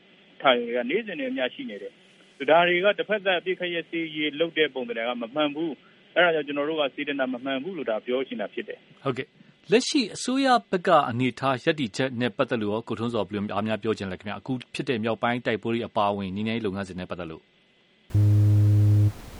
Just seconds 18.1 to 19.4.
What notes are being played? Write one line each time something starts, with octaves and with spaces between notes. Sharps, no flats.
G#2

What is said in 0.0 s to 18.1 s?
ထိုင်ကနေ့စဉ်နဲ့အများရှိနေတယ်ဒါတွေကတစ်ဖက်သက်ပြစ်ခရဲ့စီးရေးလုတ်တဲ့ပုံစံကမမှန်ဘူးအဲ့ဒါကြောင့်ကျွန်တော်တို့ကစေတနာမမှန်ဘူးလို့ဒါပြောချင်တာဖြစ်တယ်ဟုတ်ကဲ့လက်ရှိအစိုးရဘက်ကအနေထားရပ်တည်ချက်နဲ့ပတ်သက်လို့ကိုထွန်းစောဘယ်လိုအားများပြောချင်လဲခင်ဗျအခုဖြစ်တဲ့မြောက်ပိုင်းတိုက်ပွဲတွေအပါအဝင်ညီနေလုပ်ငန်းစဉ်နဲ့ပတ်သက်လို့